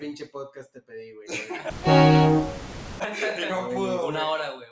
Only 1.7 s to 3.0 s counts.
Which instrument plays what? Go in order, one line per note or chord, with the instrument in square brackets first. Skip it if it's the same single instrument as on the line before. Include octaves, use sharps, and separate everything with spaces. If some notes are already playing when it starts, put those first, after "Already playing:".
[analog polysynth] D#3 [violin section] C#4 F#4 A#4 C#5